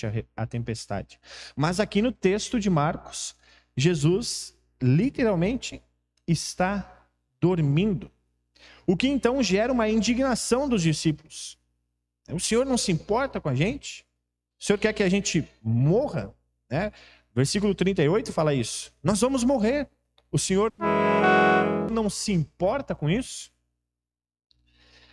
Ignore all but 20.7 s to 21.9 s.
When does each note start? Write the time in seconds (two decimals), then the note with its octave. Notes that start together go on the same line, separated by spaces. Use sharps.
20.81 F#2 E3 G#3 E4
21.22 F#4